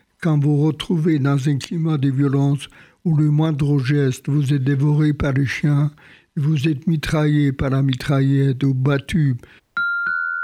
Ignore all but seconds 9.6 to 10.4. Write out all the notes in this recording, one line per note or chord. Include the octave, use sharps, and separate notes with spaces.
F6
F#6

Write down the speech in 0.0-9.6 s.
Quand vous vous retrouvez dans un climat de violence où le moindre geste vous est dévoré par les chiens, vous êtes mitraillé par la mitraillette ou battu